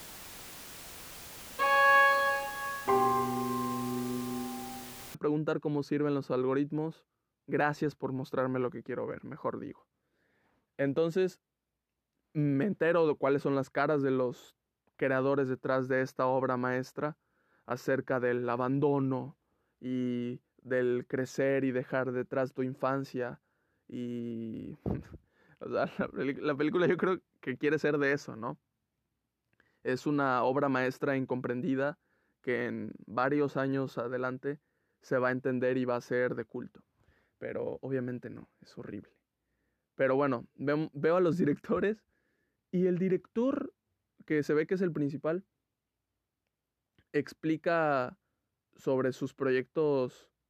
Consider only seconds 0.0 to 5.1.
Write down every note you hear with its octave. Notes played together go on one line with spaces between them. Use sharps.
C#5 G#5
B2 G4 C6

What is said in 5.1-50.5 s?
preguntar cómo sirven los algoritmos. Gracias por mostrarme lo que quiero ver, mejor digo. Entonces, me entero de cuáles son las caras de los creadores detrás de esta obra maestra acerca del abandono y del crecer y dejar detrás tu infancia y O sea, la, película yo creo que quiere ser de eso, ¿no? Es una obra maestra incomprendida que en varios años adelante se va a entender y va a ser de culto. Pero obviamente no, es horrible. Pero bueno, veo, veo a los directores y el director, que se ve que es el principal, explica sobre sus proyectos